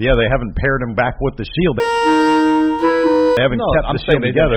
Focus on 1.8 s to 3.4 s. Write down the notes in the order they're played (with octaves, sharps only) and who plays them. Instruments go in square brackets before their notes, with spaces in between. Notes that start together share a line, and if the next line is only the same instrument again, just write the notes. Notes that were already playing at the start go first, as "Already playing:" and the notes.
Already playing: [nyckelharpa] A#4
[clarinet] D#4
[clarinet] E4 [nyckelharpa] B4
[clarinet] D#4